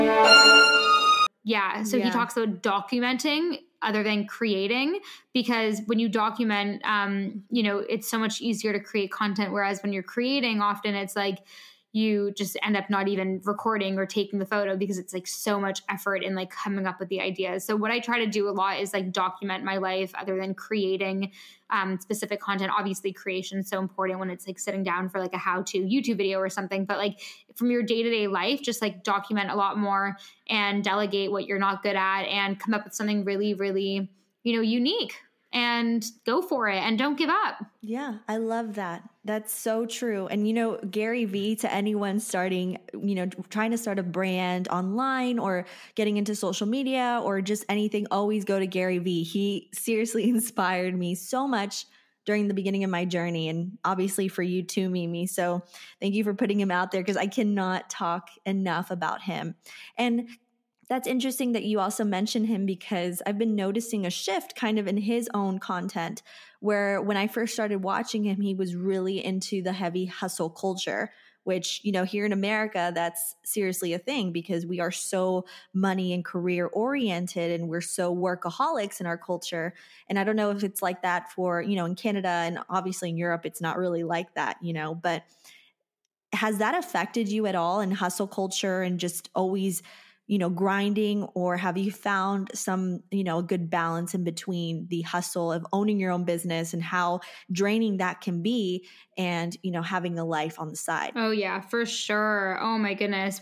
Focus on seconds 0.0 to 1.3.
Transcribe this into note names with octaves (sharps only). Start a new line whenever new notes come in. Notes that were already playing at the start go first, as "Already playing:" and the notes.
Already playing: A3 D4 A4
F6
D#6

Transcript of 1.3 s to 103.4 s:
yeah so yeah. he talks about documenting other than creating because when you document um, you know it's so much easier to create content whereas when you're creating often it's like you just end up not even recording or taking the photo because it's like so much effort in like coming up with the ideas. So what I try to do a lot is like document my life other than creating um, specific content. Obviously creation is so important when it's like sitting down for like a how to YouTube video or something, but like from your day to day life, just like document a lot more and delegate what you're not good at and come up with something really, really, you know, unique and go for it and don't give up. Yeah, I love that. That's so true. And you know, Gary Vee to anyone starting, you know, trying to start a brand online or getting into social media or just anything, always go to Gary Vee. He seriously inspired me so much during the beginning of my journey and obviously for you too, Mimi. So thank you for putting him out there because I cannot talk enough about him. And that's interesting that you also mention him because I've been noticing a shift kind of in his own content where when I first started watching him, he was really into the heavy hustle culture, which, you know, here in America, that's seriously a thing because we are so money and career oriented and we're so workaholics in our culture. And I don't know if it's like that for, you know, in Canada and obviously in Europe, it's not really like that, you know, but has that affected you at all in hustle culture and just always you know, grinding or have you found some, you know, a good balance in between the hustle of owning your own business and how draining that can be and, you know, having a life on the side? Oh, yeah, for sure. Oh, my goodness.